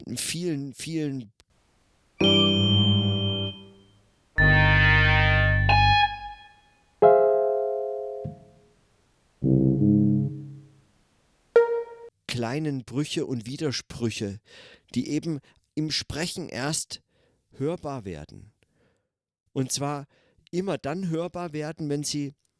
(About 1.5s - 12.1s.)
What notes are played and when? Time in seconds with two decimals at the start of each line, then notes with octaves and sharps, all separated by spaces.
2.21 G2 E3 G3 D6 D#7 G7
2.53 G#2
4.38 G1 D#3 A6
5.70 G#5
7.02 G#4 C5 E5 F5
9.44 C2 C#3
9.81 G#2
11.56 A#4